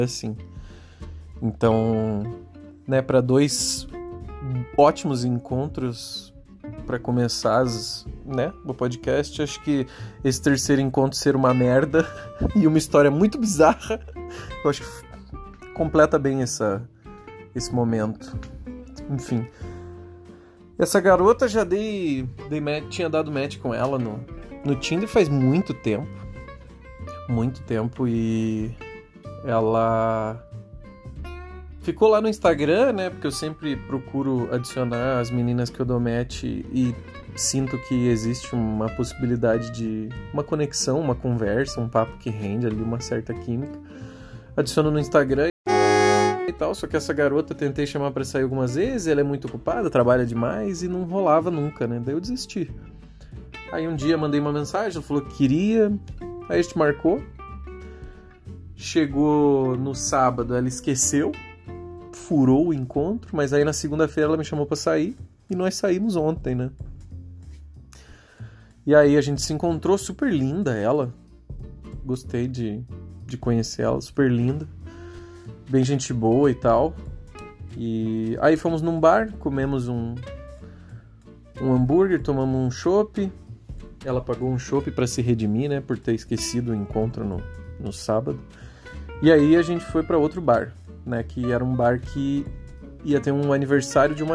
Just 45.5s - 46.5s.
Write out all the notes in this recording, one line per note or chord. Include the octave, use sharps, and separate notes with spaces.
G#2 F#4 G#4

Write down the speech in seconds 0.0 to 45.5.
assim. Então, né, para dois ótimos encontros para começar as, né, o podcast, acho que esse terceiro encontro ser uma merda e uma história muito bizarra, eu acho que completa bem essa esse momento. Enfim. Essa garota já dei, dei tinha dado match com ela no, no Tinder faz muito tempo. Muito tempo e ela ficou lá no Instagram, né? Porque eu sempre procuro adicionar as meninas que eu dou match e sinto que existe uma possibilidade de uma conexão, uma conversa, um papo que rende ali uma certa química adiciono no Instagram